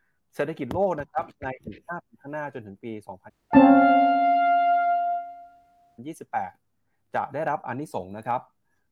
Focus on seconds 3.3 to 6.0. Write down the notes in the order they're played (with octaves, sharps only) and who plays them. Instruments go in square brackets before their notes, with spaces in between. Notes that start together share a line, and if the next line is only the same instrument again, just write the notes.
[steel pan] C4 C#4 A5 [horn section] F5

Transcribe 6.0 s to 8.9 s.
2028 จะได้รับอนนี้สงนะครับ